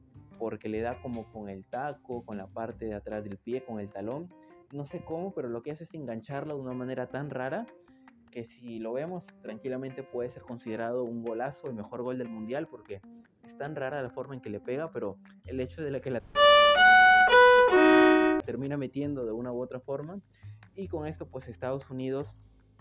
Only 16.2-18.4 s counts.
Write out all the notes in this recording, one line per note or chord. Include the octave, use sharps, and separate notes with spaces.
D5
F#5
B4
D#4 F#4